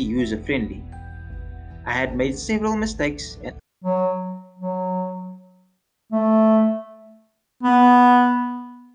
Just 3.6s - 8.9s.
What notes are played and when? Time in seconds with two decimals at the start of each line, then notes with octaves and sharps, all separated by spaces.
3.84 F#3
4.59 F#3
6.12 A3
7.63 B3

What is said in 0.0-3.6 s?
user friendly. I had made several mistakes and